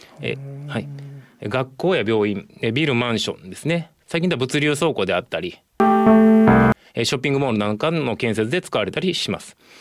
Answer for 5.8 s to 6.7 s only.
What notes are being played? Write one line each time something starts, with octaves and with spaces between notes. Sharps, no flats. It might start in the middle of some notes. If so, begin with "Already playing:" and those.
Already playing: A3 G4
A3
C2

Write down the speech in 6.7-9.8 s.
ショッピングモールなんかの建設で使われたりします。